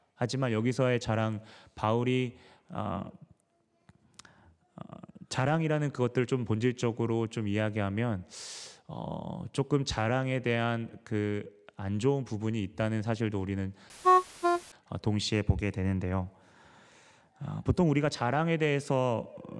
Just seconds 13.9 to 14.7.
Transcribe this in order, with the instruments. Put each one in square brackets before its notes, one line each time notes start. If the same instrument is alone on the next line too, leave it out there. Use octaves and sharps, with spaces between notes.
[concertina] F#4
F4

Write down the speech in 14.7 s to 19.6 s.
어, 동시에 보게 되는데요. 아, 보통 우리가 자랑에 대해서